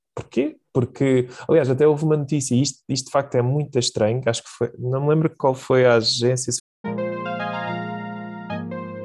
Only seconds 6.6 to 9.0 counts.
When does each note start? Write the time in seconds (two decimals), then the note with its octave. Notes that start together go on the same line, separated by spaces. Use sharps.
6.84 A#2 F3 G#3 A#4
6.98 C5
7.12 C5
7.25 C5 F5
7.39 D#5 G#5
7.53 F5 A#5
7.67 A#2 F3 G#3 F5 A#5
8.50 G#2 F3 A#3 D#5 G#5
8.71 C5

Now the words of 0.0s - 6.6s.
porquê, porque, aliás, até houve uma notícia, e isto, isto de facto é muito estranho, acho que foi, não me lembro qual foi a agência, se